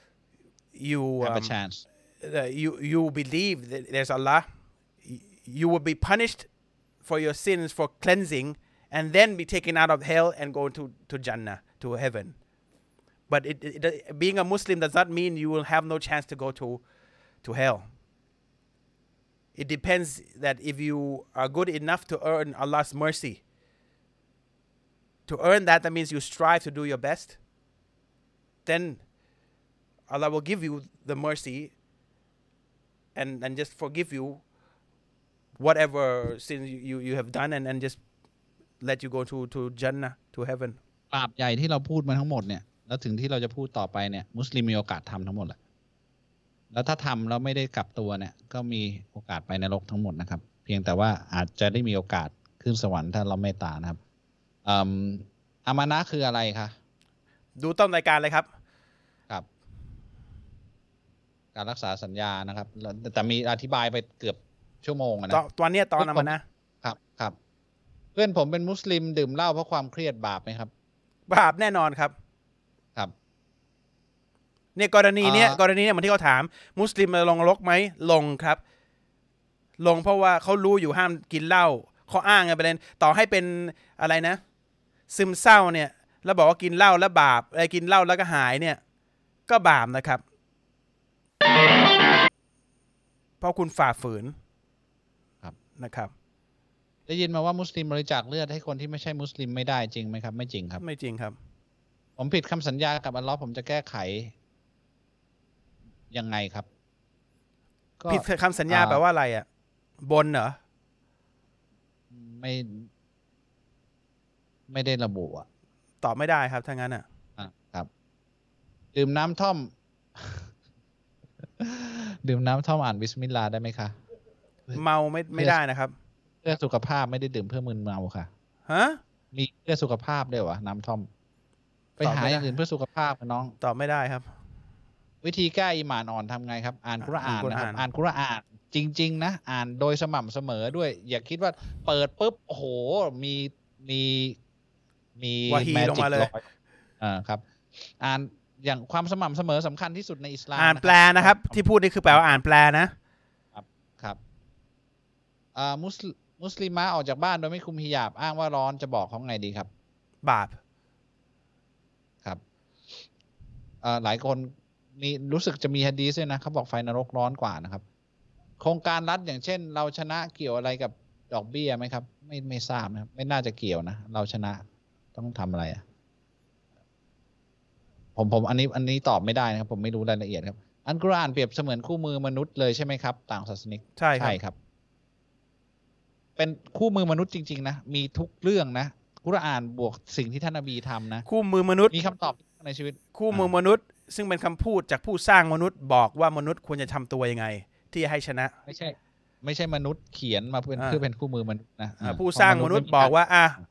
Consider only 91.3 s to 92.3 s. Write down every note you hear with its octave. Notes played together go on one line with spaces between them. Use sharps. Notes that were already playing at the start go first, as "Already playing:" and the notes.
D5 A#5
D#3
E2 A2
G4
D2
E4 C5